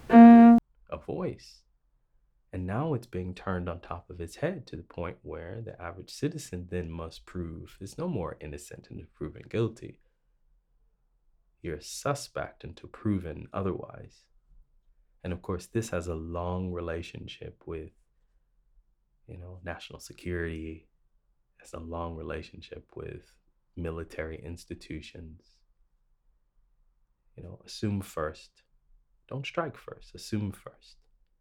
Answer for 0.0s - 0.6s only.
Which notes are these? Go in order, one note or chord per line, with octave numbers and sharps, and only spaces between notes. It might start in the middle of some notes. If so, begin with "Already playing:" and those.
A#3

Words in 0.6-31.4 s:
a voice. And now it's being turned on top of its head to the point where the average citizen then must prove is no more innocent and proven guilty. You're a suspect until proven otherwise. And of course, this has a long relationship with, you know, national security. Has a long relationship with military institutions. You know, assume first. Don't strike first. Assume first